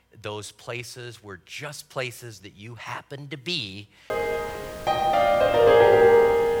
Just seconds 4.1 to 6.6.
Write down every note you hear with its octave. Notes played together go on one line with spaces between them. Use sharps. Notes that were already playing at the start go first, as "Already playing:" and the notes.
Already playing: G#4 A#4 C5 D#5
D#5 G5
D5 F5
C5 D#5
A#4 D5
G#4 C5
G4 A#4
G4 A#4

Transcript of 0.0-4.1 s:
those places were just places that you happened to be